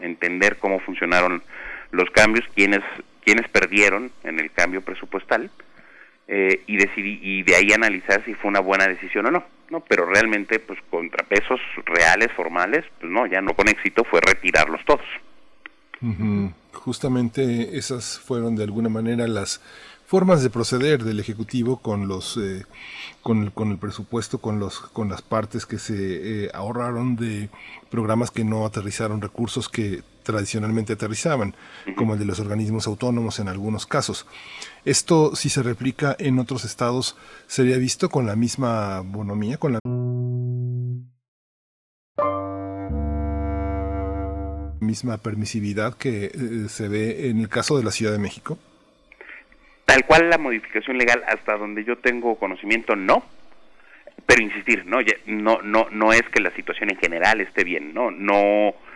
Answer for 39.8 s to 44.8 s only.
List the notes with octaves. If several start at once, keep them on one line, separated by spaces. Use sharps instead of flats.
B2
G2 D5 C6
D2 G2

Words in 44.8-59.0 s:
misma permisividad que eh, se ve en el caso de la Ciudad de México Tal cual la modificación legal, hasta donde yo tengo conocimiento, no. Pero insistir, no, no, no, no es que la situación en general esté bien, no, no,